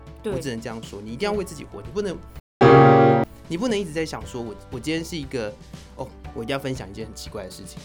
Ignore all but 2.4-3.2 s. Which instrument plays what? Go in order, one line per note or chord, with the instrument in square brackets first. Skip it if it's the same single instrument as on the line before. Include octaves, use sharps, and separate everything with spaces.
[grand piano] A#2 C#3 A#3 C#4 G4